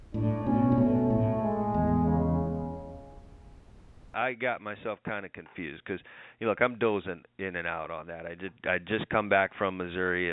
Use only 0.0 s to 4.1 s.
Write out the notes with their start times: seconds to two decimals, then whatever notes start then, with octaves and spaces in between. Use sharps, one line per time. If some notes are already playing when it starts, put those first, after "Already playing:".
0.14 A2 D4
0.45 B2 C#4
0.72 A2
0.78 B2 A3
1.10 A2
1.42 G#3
1.74 E2
2.06 C#3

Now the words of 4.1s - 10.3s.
I got myself kind of confused because, you know, look, I'm dozing in and out on that. I did, I just come back from Missouri.